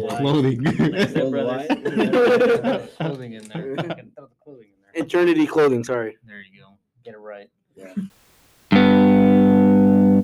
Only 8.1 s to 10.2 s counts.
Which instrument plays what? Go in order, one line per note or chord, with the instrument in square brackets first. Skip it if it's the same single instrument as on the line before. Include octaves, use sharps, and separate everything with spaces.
[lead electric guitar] G2 B3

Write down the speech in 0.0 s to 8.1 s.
Clothing. That's it, Well, brothers. why? clothing in there. Fucking throw the clothing in there. Eternity clothing. Sorry, There you go. Get it right. Yeah.